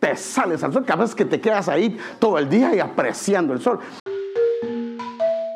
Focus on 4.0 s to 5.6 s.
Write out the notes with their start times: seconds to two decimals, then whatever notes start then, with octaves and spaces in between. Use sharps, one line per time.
4.06 G4
4.36 A#4
4.62 A#3
4.99 B5
5.20 E5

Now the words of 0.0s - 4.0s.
Te sales al sol, capaz que te quedas ahí todo el día y apreciando el sol.